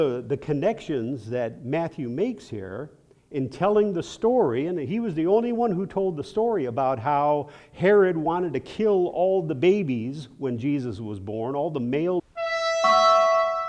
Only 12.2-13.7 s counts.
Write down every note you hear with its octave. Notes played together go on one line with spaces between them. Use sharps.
E5
F#5 C#6 E6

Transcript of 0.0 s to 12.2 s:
the, the connections that Matthew makes here in telling the story, and he was the only one who told the story about how Herod wanted to kill all the babies when Jesus was born, all the male